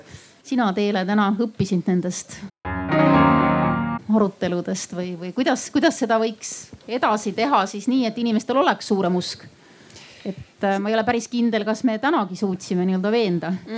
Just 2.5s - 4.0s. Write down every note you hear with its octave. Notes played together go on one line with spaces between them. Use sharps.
F#2
D#3 F#3 D#4
C#4
C4
F#2 A#3
D#3 F#3
A#2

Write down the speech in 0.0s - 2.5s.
sina, Teele, täna õppisid nendest